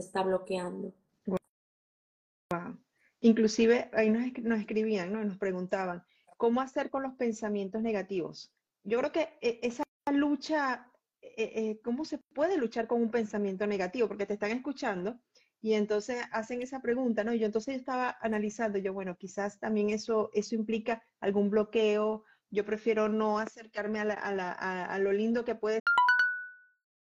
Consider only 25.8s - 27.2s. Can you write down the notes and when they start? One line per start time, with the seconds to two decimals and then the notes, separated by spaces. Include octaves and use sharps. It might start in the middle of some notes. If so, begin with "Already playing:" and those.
25.87 F6
25.98 B5
26.08 F#6
26.19 F#6